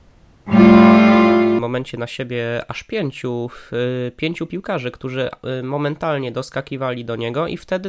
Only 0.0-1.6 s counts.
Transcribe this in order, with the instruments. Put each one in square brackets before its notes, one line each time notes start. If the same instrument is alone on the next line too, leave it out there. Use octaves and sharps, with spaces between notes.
[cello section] A2 G3 A3 F4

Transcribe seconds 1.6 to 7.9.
momencie na siebie aż pięciu, y, pięciu piłkarzy, którzy y, momentalnie doskakiwali do niego i wtedy